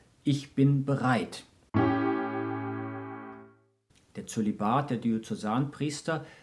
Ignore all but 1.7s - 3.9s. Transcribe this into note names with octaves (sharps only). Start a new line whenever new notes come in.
A2 C#4 G4